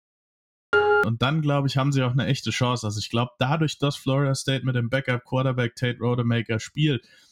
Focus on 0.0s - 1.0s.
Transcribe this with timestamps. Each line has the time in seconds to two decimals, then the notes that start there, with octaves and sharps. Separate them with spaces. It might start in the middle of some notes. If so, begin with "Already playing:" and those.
0.73 G#4 F6